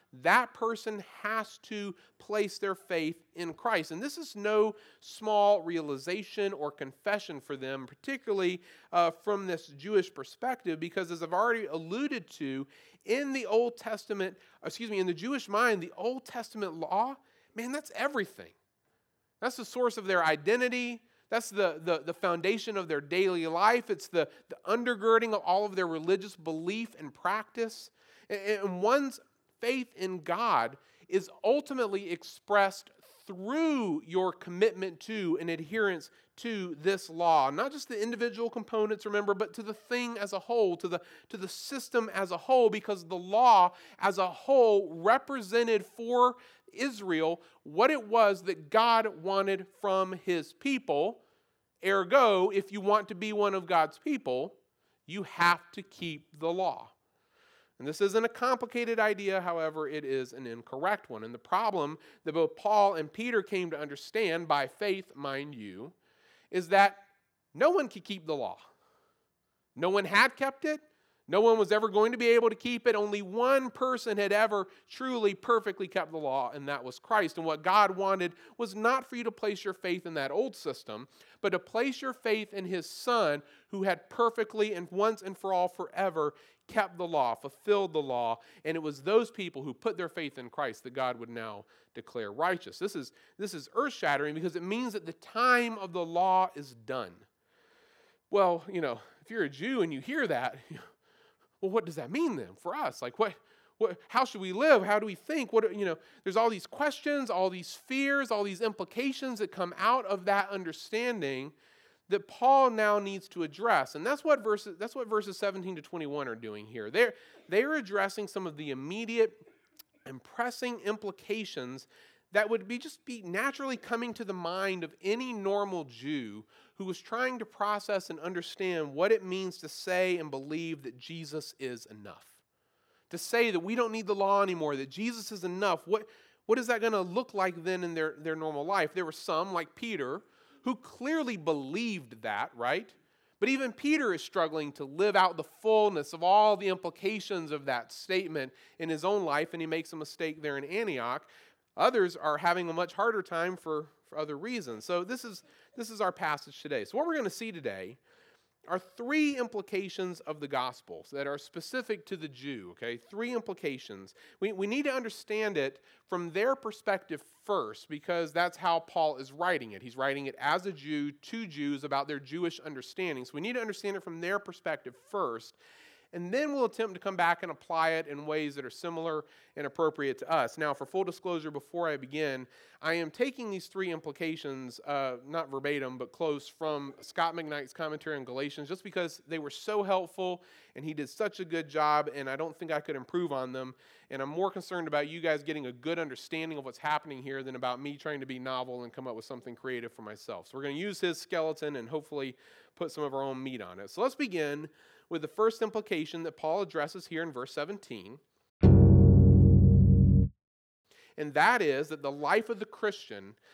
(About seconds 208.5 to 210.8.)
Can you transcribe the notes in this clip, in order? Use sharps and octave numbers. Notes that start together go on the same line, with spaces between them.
F#1 C2 F#2